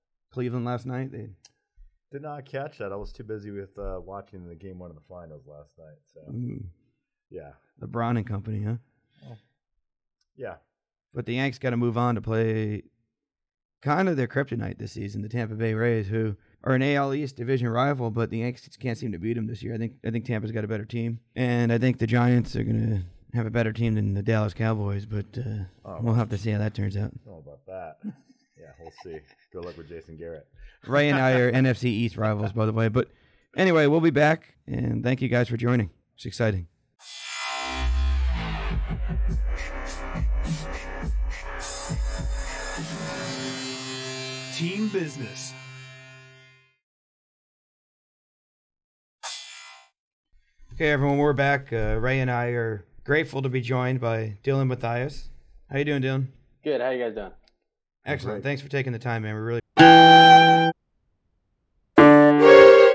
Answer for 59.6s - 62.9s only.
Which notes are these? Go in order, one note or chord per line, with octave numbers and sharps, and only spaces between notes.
E3 G5
D3 D5
G4 A#4 C5 C#5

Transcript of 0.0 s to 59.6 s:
Cleveland last night? They did not catch that. I was too busy with uh, watching the game one of the finals last night. So mm, yeah, The LeBron and company, huh? yeah, But the Yanks got to move on to play kind of their kryptonite this season, the Tampa Bay Rays, who are an AL East division rival, but the Yanks can't seem to beat them this year. I think I think Tampa's got a better team, and I think the Giants are going to have a better team than the Dallas Cowboys. But uh, Oh, we'll have to see how that turns out. I about that. Yeah, we'll see. Good luck with Jason Garrett. Ray and I are NFC East rivals, by the way. But anyway, we'll be back, and thank you guys for joining. It's exciting. Business. Okay, everyone, we're back. Uh, Ray and I are grateful to be joined by Dylan Matthias. How you doing, Dylan? Good. How you guys doing? Excellent. Great. Thanks for taking the time, man. We really